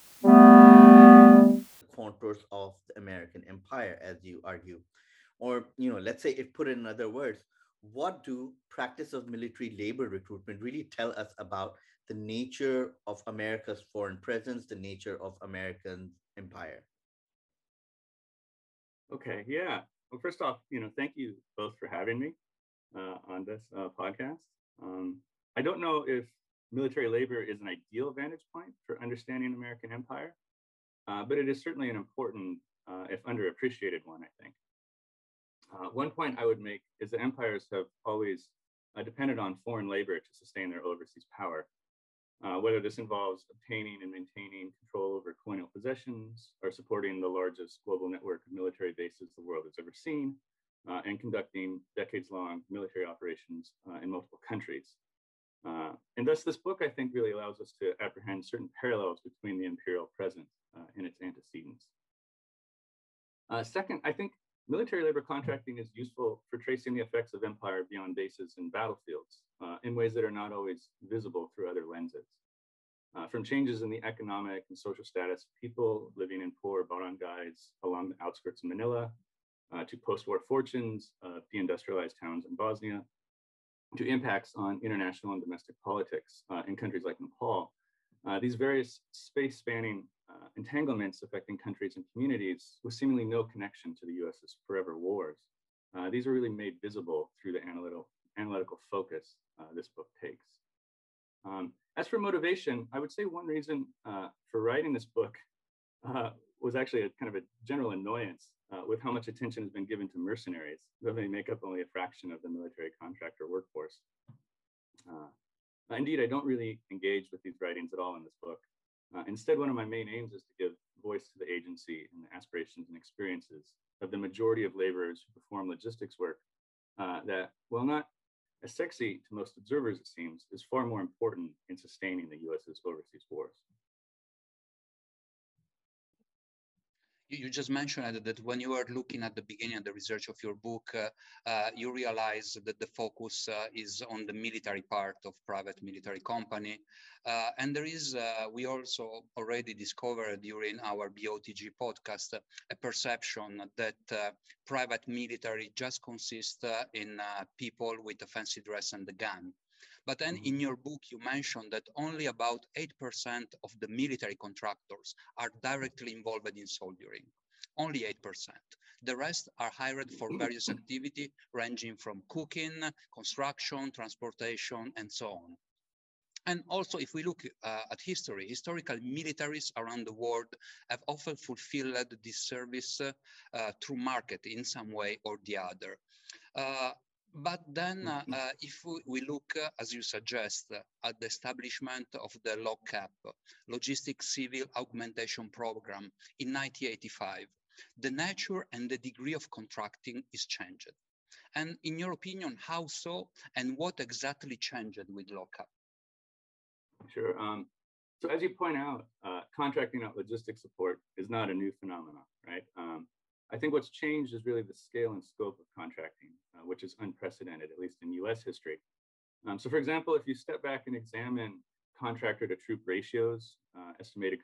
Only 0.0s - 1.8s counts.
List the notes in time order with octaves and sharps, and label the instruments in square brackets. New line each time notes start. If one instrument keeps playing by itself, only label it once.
[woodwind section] G3 A3 B3